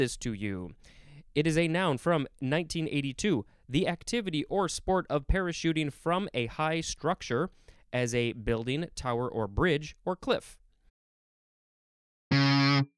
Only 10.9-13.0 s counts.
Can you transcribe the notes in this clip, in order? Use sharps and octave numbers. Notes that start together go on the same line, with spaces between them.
C#3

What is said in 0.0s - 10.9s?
this to you. It is a noun from 1982, the activity or sport of parachuting from a high structure as a building, tower, or bridge, or cliff.